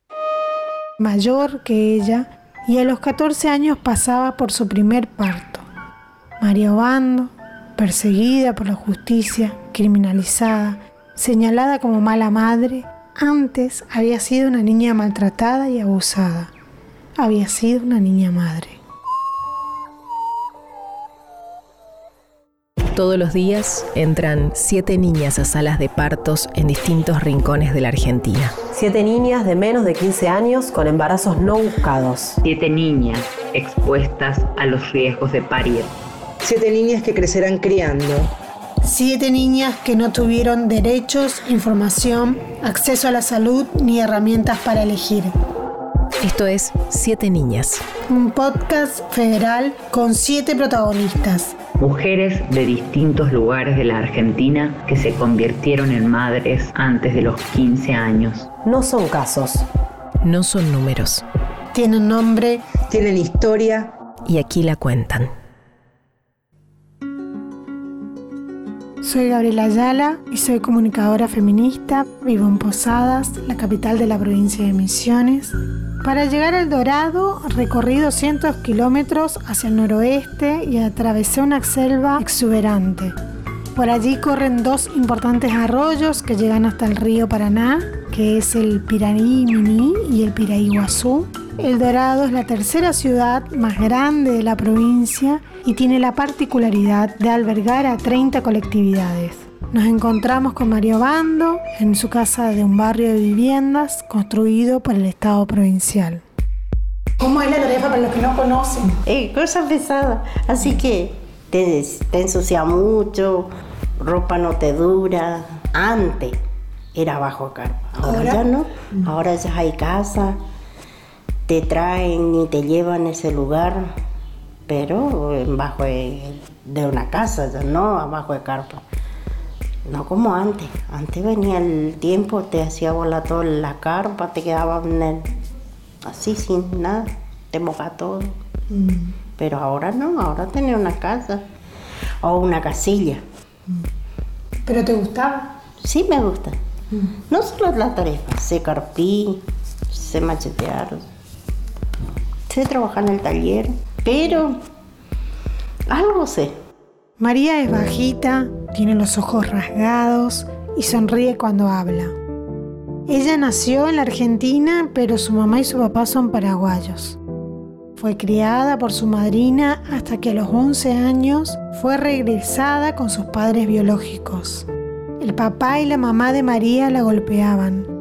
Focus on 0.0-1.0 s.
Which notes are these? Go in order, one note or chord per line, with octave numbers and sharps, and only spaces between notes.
D#5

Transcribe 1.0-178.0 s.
mayor que ella y a los 14 años pasaba por su primer parto. María Obando, perseguida por la justicia, criminalizada, señalada como mala madre, antes había sido una niña maltratada y abusada. Había sido una niña madre. Todos los días entran siete niñas a salas de partos en distintos rincones de la Argentina. Siete niñas de menos de 15 años con embarazos no buscados. Siete niñas expuestas a los riesgos de parir. Siete niñas que crecerán criando. Siete niñas que no tuvieron derechos, información, acceso a la salud ni herramientas para elegir. Esto es Siete Niñas. Un podcast federal con siete protagonistas. Mujeres de distintos lugares de la Argentina que se convirtieron en madres antes de los 15 años. No son casos. No son números. Tienen nombre. Tienen historia. Y aquí la cuentan. Soy Gabriela Ayala y soy comunicadora feminista. Vivo en Posadas, la capital de la provincia de Misiones. Para llegar al Dorado recorrí 200 kilómetros hacia el noroeste y atravesé una selva exuberante. Por allí corren dos importantes arroyos que llegan hasta el río Paraná, que es el Piraní Miní y el Piraí Guazú. El Dorado es la tercera ciudad más grande de la provincia y tiene la particularidad de albergar a 30 colectividades. Nos encontramos con Mario Bando en su casa de un barrio de viviendas construido por el Estado provincial. ¿Cómo es la tarea para los que no conocen? Eh, cosa pesada, así que te, te ensucia mucho, ropa no te dura. Antes era bajo carpa, ahora, ¿Ahora? ya no, ahora ya hay casa, te traen y te llevan a ese lugar, pero bajo de, una casa, no abajo de carpa. No como antes. Antes venía el tiempo, te hacía volar toda la carpa, te quedaba en el- así sin nada, te moja todo. Pero ahora no, ahora tenés una casa o una casilla. ¿Pero te gustaba? Sí me gusta. No solo la tarefa, sé carpí, sé machetear, sé trabajar en el taller, pero algo sé. María es bajita, tiene los ojos rasgados y sonríe cuando habla. Ella nació en la Argentina, pero su mamá y su papá son paraguayos. fue criada por su madrina hasta que a los 11 años fue regresada con sus padres biológicos. El papá y la mamá de María la golpeaban.